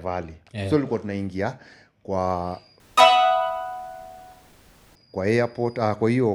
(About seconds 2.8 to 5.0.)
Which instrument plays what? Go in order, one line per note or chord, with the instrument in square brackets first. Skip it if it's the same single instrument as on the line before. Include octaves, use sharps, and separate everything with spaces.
[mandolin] E5 F#5 B5 D#6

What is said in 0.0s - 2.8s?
valley. Yeah. so ilikuwa tunaingia kwa